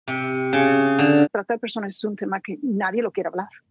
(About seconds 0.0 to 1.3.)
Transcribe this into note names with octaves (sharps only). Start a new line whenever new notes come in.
C3
C#3
D3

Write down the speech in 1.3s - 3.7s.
trata de personas es un tema que nadie lo quiere hablar.